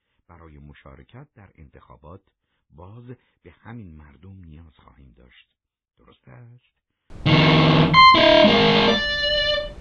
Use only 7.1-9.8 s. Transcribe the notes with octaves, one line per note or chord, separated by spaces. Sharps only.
F2 D#3
C6
E4 D#5
G#3 A#4
D5